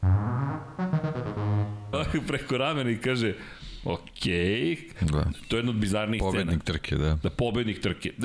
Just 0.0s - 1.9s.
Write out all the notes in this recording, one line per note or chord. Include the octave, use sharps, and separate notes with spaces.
F#2
G#2
B2
C#3
D#3
F#3
D#3
D#3
B2
G#2
G#2